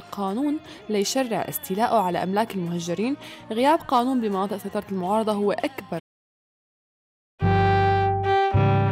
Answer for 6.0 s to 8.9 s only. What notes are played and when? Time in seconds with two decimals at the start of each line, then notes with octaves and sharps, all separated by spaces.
7.42 G1 G2 F3 G4
8.25 G4
8.54 G#2 C#3 E3 G3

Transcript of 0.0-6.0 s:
قانون ليشرع استيلاءه على أملاك المهجرين غياب قانون بمناطق سيطرة المعارضة هو أكبر